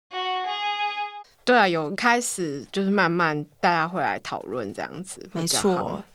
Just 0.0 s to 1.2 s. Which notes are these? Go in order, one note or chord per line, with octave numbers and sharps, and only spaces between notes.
F#4
G#4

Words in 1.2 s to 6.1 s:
对啊，有开始就是慢慢大家会来讨论这样子，没错。